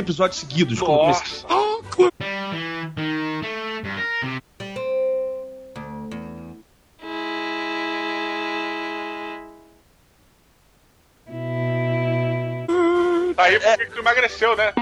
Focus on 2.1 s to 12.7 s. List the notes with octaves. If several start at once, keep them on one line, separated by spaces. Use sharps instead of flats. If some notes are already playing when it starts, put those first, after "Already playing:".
G3
E3
D#3
A3
G2
A#4
C3
G3
C4
D2
E2
G#3 E4
B2 E4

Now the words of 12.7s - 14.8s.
Aí porque tu emagreceu, né?